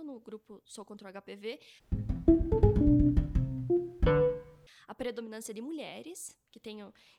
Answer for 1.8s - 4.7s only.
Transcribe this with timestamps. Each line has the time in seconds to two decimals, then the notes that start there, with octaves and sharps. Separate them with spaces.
1.92 G#2
2.09 E3
2.28 E3 E4
2.39 D3
2.52 D3 A4
2.63 G#2 G#4
2.76 G#2
2.81 D4
2.87 B2
2.99 C3
3.17 D3
3.35 C3
3.70 F4
4.02 E3
4.06 D3 B4